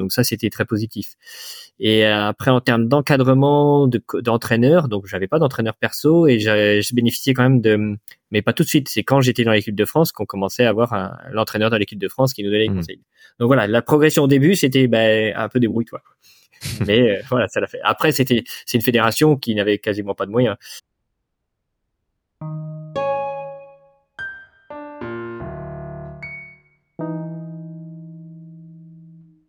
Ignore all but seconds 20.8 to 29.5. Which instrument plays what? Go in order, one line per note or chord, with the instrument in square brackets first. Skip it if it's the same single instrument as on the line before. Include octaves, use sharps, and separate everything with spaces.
[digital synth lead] D#3
[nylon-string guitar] C#5 [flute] G#5
[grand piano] G6
D4
A#2
D1
C#7
[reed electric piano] E3 D#4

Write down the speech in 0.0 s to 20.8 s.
Donc ça c'était très positif. Et après en termes d'encadrement d'entraîneur, donc j'avais pas d'entraîneur perso et j'ai bénéficié quand même de mais pas tout de suite. C'est quand j'étais dans l'équipe de France qu'on commençait à avoir l'entraîneur dans l'équipe de France qui nous donnait des mmh. conseils. Donc voilà, la progression au début c'était bah, un peu débrouille-toi. Mais euh, voilà, ça l'a fait. Après, c'était c'est une fédération qui n'avait quasiment pas de moyens.